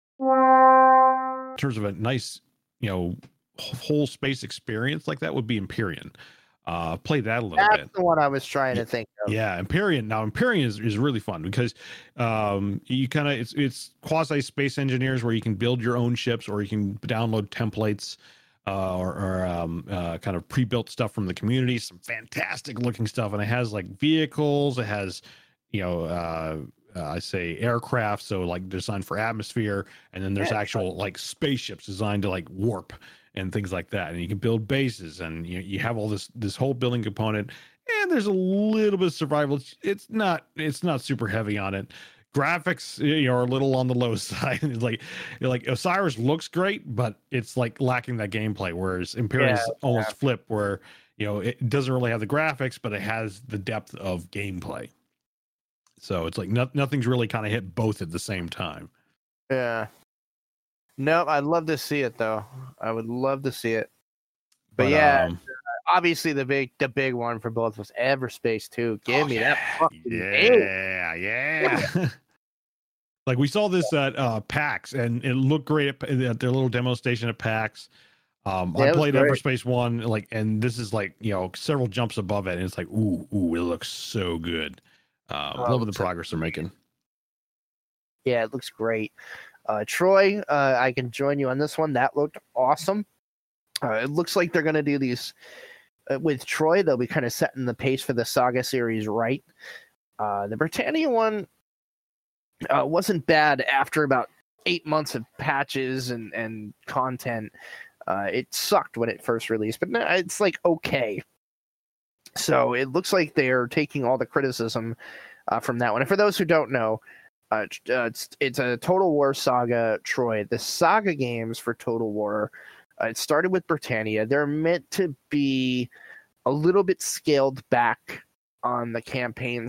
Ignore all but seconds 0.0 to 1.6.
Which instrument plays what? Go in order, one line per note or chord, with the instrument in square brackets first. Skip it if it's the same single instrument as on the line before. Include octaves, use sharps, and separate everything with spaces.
[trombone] C4